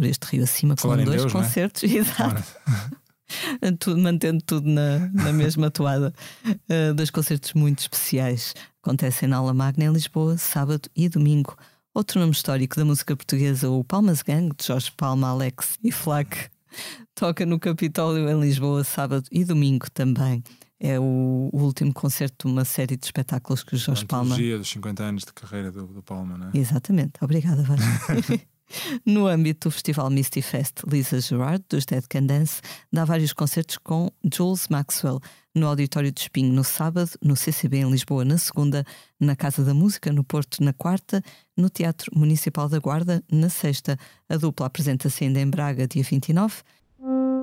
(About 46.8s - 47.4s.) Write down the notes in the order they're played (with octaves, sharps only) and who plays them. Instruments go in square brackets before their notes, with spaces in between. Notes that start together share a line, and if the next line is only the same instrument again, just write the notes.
[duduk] C4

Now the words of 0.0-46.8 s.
Este Rio Acima com Falar dois Deus, é? concertos. Exato. Ora, tudo, mantendo tudo na, na mesma toada. Uh, dois concertos muito especiais acontecem na Aula Magna em Lisboa, sábado e domingo. Outro nome histórico da música portuguesa, o Palmas Gang, de Jorge Palma, Alex e Flack, toca no Capitólio em Lisboa, sábado e domingo também. É o, último concerto de uma série de espetáculos que o Jorge a Palma antologia dos 50 anos de carreira do, do Palma, não é? Exatamente, obrigada, Vasco. no âmbito do Festival Misty Fest, Lisa Gerard, dos Dead Can Dance, dá vários concertos com Jules Maxwell, no Auditório de Espinho no sábado, no CCB em Lisboa na segunda, na Casa da Música no Porto na quarta, no Teatro Municipal da Guarda na sexta. A dupla apresenta-se ainda em Braga, dia 29,